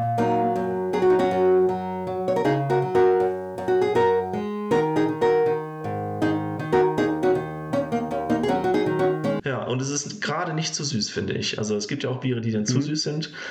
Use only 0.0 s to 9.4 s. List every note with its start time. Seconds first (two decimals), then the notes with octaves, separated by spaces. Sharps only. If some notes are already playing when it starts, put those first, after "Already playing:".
Already playing: A#2
0.18 F#3 A#3 D#4
0.56 F#2
0.93 F#3 G#4
1.02 F#4
1.10 D#4
1.19 C#4 F#4
1.31 F#2
1.69 F#3
2.07 F#3
2.28 C#5
2.36 A#4
2.44 C#3 D#4 G#4
2.70 F#4 A#4
2.82 F#3
2.95 F#4 A#4
3.20 F#2
3.58 F#2
3.68 F#4
3.81 G#4
3.95 F#2 F#4 A#4
4.33 G#3
4.71 D#3 F#4 A#4
4.96 D#4 G#4
5.09 D#3
5.21 F#4 A#4
5.46 D#3
5.84 G#2
6.22 D#3 D#4 G#4
6.59 D#3
6.72 F#4 A#4
6.98 D#2 D#4 G#4
7.23 C#4 F#4
7.35 D#3
7.73 D#2 C#4
7.92 A#3
8.11 D#2 C#4
8.30 A#3 D#4
8.43 G#4
8.48 F#3 C#4 F#4
8.64 F#4
8.74 D#4 G#4
8.86 D#3
8.99 C#4 F#4
9.24 G#3 C#4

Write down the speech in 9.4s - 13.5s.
Ja, und es ist gerade nicht zu süß, finde ich. Also es gibt ja auch Biere, die dann zu mhm. süß sind.